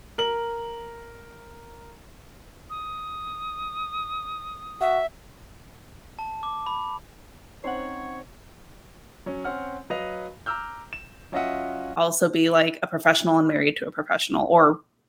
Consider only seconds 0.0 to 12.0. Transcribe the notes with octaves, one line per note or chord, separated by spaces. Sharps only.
A#4 F#7
D#6
F#4 E5
A5
D6
B5
C4 C#4 D#4 C5 C#5 F#5
F#3 C#4
C4 C#4 F#5 F6
F#3 B4 D#5 F5 F7
A#5 D6 E6 F6 G6
E7
F#3 C#4 F4 D#5 E5 F#5